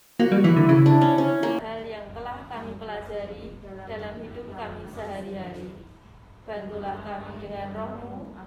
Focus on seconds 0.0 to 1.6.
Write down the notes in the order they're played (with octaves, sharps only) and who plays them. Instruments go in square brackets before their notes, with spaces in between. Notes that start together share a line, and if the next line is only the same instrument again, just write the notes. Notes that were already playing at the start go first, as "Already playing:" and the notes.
[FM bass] A#3 [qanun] F#4
[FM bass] G3
[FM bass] E3 [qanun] E4
[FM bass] D3
[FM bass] C#3 [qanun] E4
[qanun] D4
C#4
C#4
A#3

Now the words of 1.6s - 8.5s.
hal yang telah kami pelajari dalam hidup kami sehari-hari. Bantulah kami dengan rohmu,